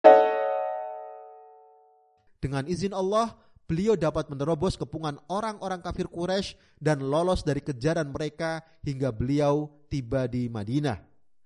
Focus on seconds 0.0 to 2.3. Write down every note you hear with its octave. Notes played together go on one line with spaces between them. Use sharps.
A4 C#5 D#5 F#5